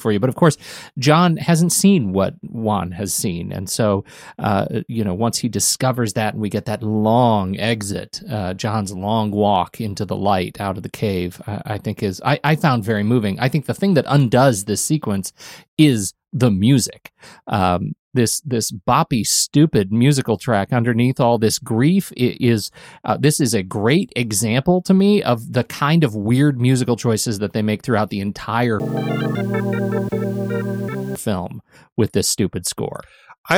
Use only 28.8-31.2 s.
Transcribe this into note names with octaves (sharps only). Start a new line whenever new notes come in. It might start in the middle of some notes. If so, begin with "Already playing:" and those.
Already playing: C3 D#3 A3
G5
F5
G5
A#2 G3 F5
A4
A#4
A4
A#2 G3 A4
A#4
C3 G3 A4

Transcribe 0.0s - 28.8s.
for you." But of course, John hasn't seen what Juan has seen, and so uh, you know, once he discovers that, and we get that long exit, uh, John's long walk into the light out of the cave, I, I think is I, I found very moving. I think the thing that undoes this sequence is the music. Um, this this boppy, stupid musical track underneath all this grief is uh, this is a great example to me of the kind of weird musical choices that they make throughout the entire